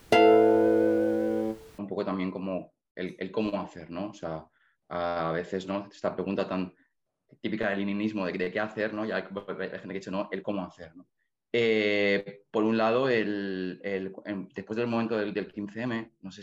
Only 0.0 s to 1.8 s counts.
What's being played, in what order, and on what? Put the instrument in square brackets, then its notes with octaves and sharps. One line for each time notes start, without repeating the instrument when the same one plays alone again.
[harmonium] A2 [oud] E4 A4 [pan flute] B4 [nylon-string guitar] F5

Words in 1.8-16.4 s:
Un poco también como el, el cómo hacer, ¿no? O sea, a veces, ¿no? Esta pregunta tan típica del leninismo de, de qué hacer, ¿no? Ya hay, hay gente que ha dicho, ¿no? El cómo hacer, ¿no? Eh, por un lado, el, el- en- después del momento del, del 15M, no sé